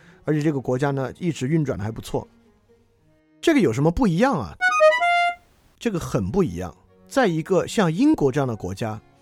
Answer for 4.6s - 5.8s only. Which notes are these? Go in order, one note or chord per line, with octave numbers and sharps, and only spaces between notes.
F#5
D#6
D#5
B5
F5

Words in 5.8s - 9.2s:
这个很不一样。在一个像英国这样的国家，